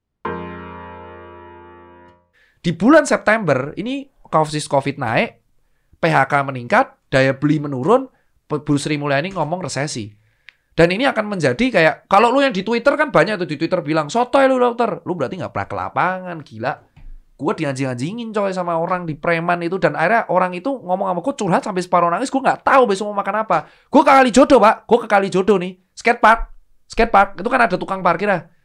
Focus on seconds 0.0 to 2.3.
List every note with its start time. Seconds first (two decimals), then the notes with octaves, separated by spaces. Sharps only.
0.25 F2 G#3 A#4 C6 G6